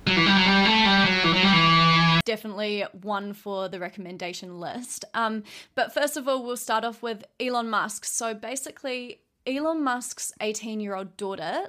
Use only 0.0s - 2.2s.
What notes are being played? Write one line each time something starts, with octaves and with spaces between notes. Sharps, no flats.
F#3
E3
G3
F#3
G3
A3
G3
F#3
E3
F#3
G3
E3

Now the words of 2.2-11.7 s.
definitely one for the recommendation list. Um, but first of all, we'll start off with Elon Musk. So basically, Elon Musk's 18 year old daughter